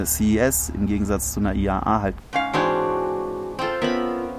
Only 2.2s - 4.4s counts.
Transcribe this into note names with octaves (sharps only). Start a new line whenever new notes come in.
G#2 C#4 F5
G#2 E3 G#3 C4 D4 F#4 C#5 F5
C4 F4 A4 G5
B3 C#4 F4 A#4 E5 B5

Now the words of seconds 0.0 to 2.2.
CES im Gegensatz zu einer IAA halt